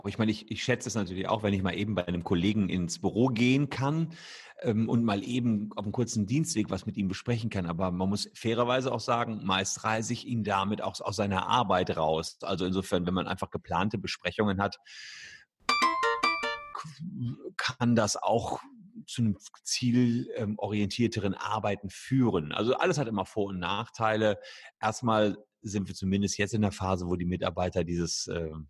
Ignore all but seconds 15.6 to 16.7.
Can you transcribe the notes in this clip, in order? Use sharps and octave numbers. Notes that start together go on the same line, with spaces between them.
D6
E4 C6
A#4 D5
E4 D6
A#4 D5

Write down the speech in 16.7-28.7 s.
kann das auch zu einem zielorientierteren Arbeiten führen. Also alles hat immer Vor- und Nachteile. Erstmal sind wir zumindest jetzt in der Phase, wo die Mitarbeiter dieses äh,